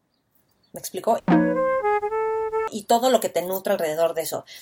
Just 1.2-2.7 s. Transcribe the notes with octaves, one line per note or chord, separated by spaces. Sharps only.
F3 A#3 D#4 B4 C#5
C5
G#4
G#4
A4
A4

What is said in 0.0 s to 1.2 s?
¿Me explico?